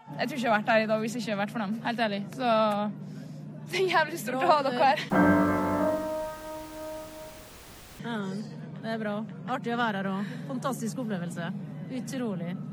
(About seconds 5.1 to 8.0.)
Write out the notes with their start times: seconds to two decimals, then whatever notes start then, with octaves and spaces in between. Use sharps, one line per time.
5.11 G1 F#2 F3 D4 E5 G6
5.79 D#4